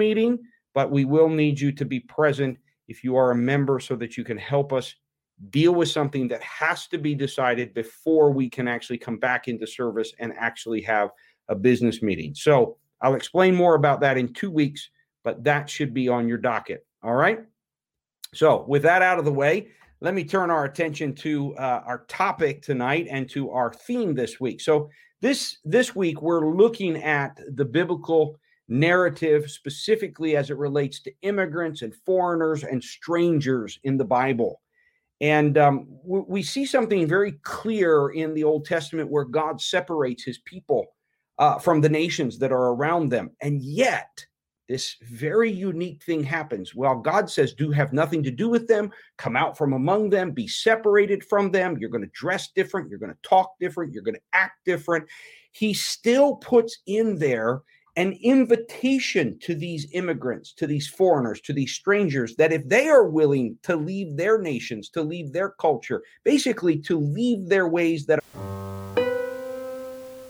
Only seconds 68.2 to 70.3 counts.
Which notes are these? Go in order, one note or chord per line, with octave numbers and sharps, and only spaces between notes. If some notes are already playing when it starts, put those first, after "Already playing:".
G2
C4 B4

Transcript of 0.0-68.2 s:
meeting but we will need you to be present if you are a member so that you can help us deal with something that has to be decided before we can actually come back into service and actually have a business meeting. So I'll explain more about that in two weeks, but that should be on your docket. All right. So with that out of the way, let me turn our attention to uh, our topic tonight and to our theme this week. So this this week we're looking at the biblical narrative, specifically as it relates to immigrants and foreigners and strangers in the Bible. And um, we, we, see something very clear in the Old Testament where God separates his people uh, from the nations that are around them. And yet, this very unique thing happens. While God says, Do have nothing to do with them, come out from among them, be separated from them. You're going to dress different, you're going to talk different, you're going to act different. He still puts in there an invitation to these immigrants, to these foreigners, to these strangers, that if they are willing to leave their nations, to leave their culture, basically to leave their ways that